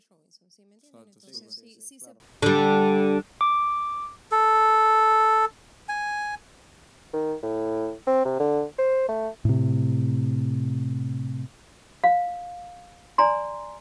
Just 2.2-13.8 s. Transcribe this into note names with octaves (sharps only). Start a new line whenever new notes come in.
D3 G3
D6
A4
G#5
D#3
A2
C4
C3
D3
C5
A3
A2 C3
F5
D5 G#5 A#5 C6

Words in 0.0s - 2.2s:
Robinson, ¿sí me entienden? Exacto, entonces sí, sí, se claro.